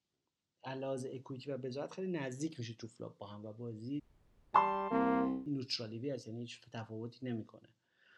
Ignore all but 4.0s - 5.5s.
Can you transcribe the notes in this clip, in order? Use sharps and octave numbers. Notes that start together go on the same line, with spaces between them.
G3 A5 C6
C2 A#3